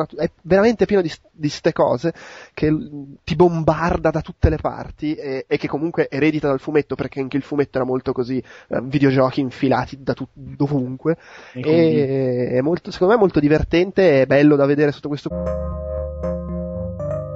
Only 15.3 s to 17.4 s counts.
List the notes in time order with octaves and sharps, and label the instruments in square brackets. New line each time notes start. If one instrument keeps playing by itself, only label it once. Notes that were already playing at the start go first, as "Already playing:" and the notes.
Already playing: [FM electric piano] D2 F3 C5 D#5
D2 C5 D#5
D2
D2
F3 C5 D#5
F3
G2
D3 D5
D#5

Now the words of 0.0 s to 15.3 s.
natu- è veramente pieno di, di ste cose che ti bombarda da tutte le parti e, e che comunque eredita dal fumetto perché anche il fumetto era molto così, eh, videogiochi infilati da tut- dovunque. E e è molto, secondo me è molto divertente, è bello da vedere sotto questo